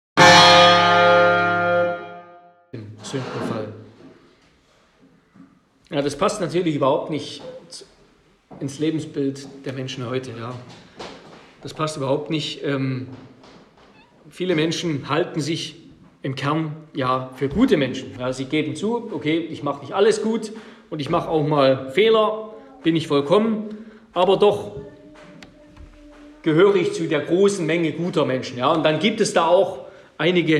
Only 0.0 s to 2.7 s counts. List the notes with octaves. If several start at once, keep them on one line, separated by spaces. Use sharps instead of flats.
G#2 F3